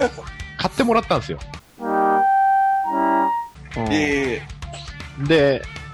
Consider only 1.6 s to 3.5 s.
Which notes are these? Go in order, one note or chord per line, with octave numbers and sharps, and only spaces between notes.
G3 A#3 D#4 G4 G5
G3 C#4 E4 A#5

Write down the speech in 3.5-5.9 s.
うんええで、